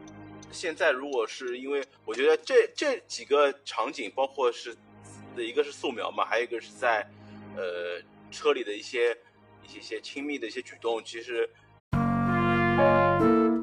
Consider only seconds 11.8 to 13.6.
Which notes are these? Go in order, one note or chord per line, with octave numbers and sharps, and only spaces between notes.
F#1 A#3
F4
C#5 D#5 G#5
A#3 E4 A4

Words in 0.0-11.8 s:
现在，如果是因为我觉得这这几个场景，包括是的一个是素描嘛，还有一个是在呃车里的一些一些些亲密的一些举动，其实